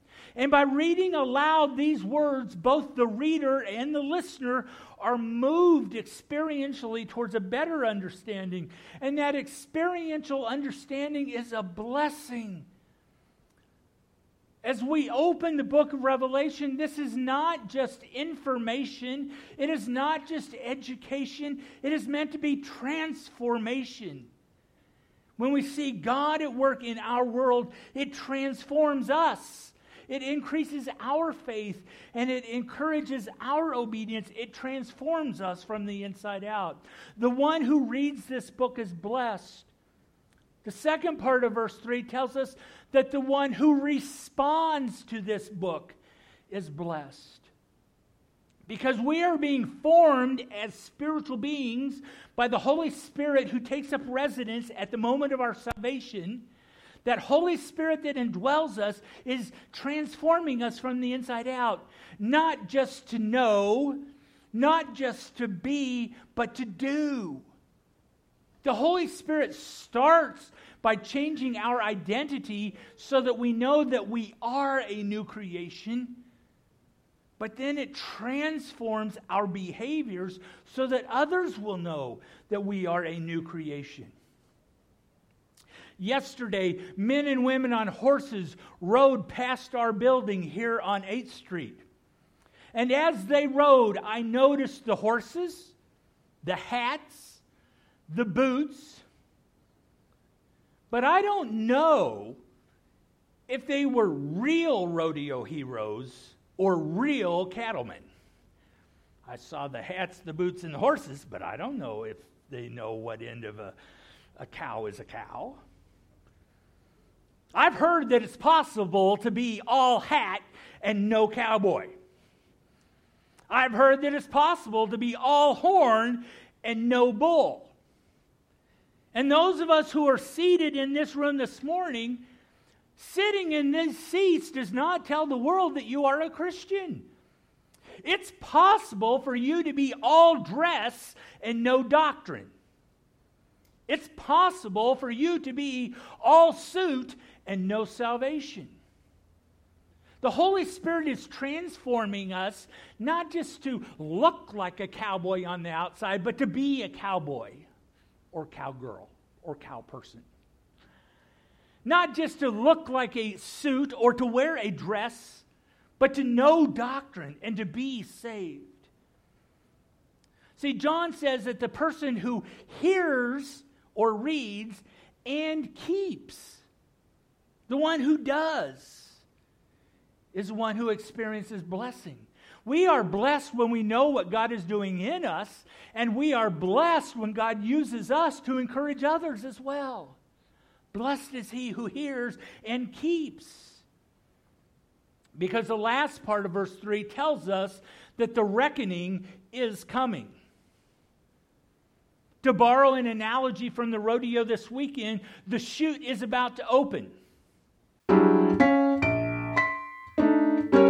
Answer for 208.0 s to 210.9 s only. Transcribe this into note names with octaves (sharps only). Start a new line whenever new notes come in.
F#3 G3 D4 E4 G4 G#4
C#4 F5 B6
A#1 D7
C6 B6
A3 D4 D#4
G3 C#4 G4 A#4 C#5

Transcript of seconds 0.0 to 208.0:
And by reading aloud these words, both the reader and the listener are moved experientially towards a better understanding. And that experiential understanding is a blessing. As we open the book of Revelation, this is not just information, it is not just education, it is meant to be transformation. When we see God at work in our world, it transforms us. It increases our faith and it encourages our obedience. It transforms us from the inside out. The one who reads this book is blessed. The second part of verse 3 tells us that the one who responds to this book is blessed. Because we are being formed as spiritual beings by the Holy Spirit who takes up residence at the moment of our salvation. That Holy Spirit that indwells us is transforming us from the inside out, not just to know, not just to be, but to do. The Holy Spirit starts by changing our identity so that we know that we are a new creation but then it transforms our behaviors so that others will know that we are a new creation. Yesterday, men and women on horses rode past our building here on 8th Street. And as they rode, I noticed the horses, the hats, the boots. But I don't know if they were real rodeo heroes or real cattlemen. I saw the hats, the boots, and the horses, but I don't know if they know what end of a, a cow is a cow. I've heard that it's possible to be all hat and no cowboy. I've heard that it's possible to be all horn and no bull. And those of us who are seated in this room this morning Sitting in these seats does not tell the world that you are a Christian. It's possible for you to be all dress and no doctrine. It's possible for you to be all suit and no salvation. The Holy Spirit is transforming us not just to look like a cowboy on the outside, but to be a cowboy or cowgirl or cow person. Not just to look like a suit or to wear a dress, but to know doctrine and to be saved. See, John says that the person who hears or reads and keeps, the one who does, is the one who experiences blessing. We are blessed when we know what God is doing in us, and we are blessed when God uses us to encourage others as well. Blessed is he who hears and keeps. Because the last part of verse 3 tells us that the reckoning is coming. To borrow an analogy from the rodeo this weekend, the chute is about to open.